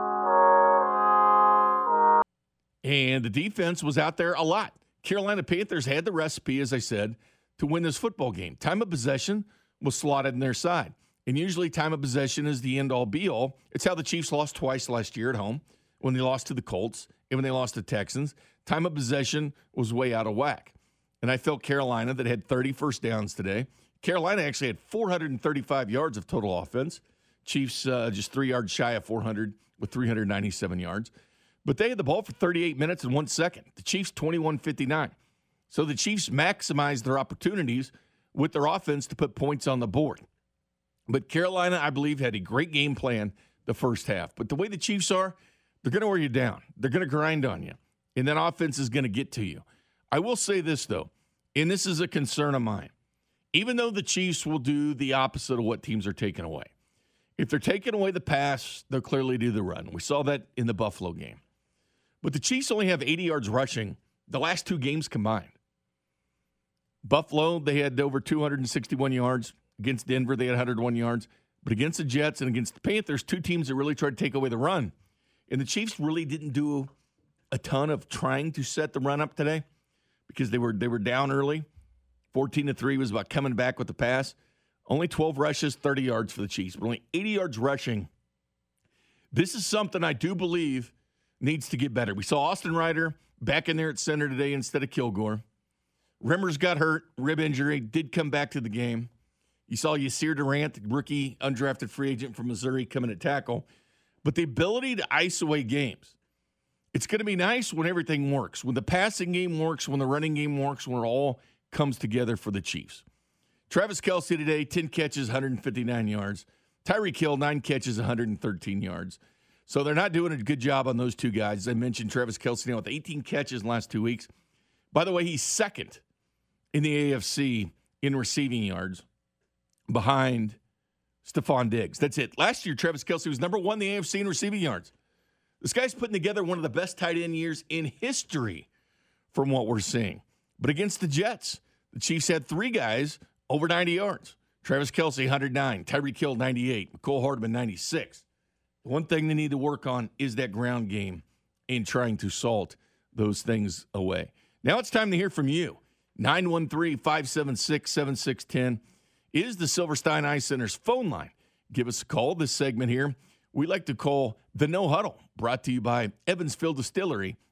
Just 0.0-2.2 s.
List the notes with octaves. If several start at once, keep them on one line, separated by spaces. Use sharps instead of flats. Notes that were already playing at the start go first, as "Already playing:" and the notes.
Already playing: G#3 C#4 F#4
A#4 C#5
G#4 C5
G#3 D#4 F#4 A#4